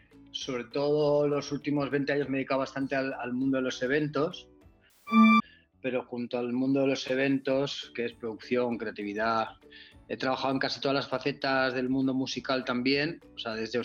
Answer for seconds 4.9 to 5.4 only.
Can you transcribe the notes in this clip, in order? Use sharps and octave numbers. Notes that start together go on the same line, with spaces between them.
A3 D6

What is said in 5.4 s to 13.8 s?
pero junto al mundo de los eventos, que es producción, creatividad, he trabajado en casi todas las facetas del mundo musical también, o sea, desde yo